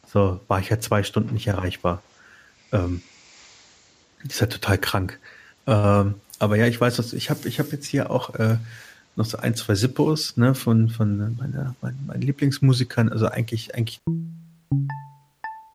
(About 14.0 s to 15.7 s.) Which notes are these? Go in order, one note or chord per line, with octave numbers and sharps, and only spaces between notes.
E3
C#3
A5
A5